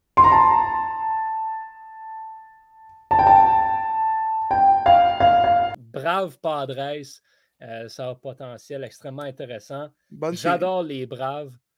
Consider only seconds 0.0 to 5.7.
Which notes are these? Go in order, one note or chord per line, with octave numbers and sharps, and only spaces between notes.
C6
A#5
A5
A5
G5
A5
G5
F5
F5
F5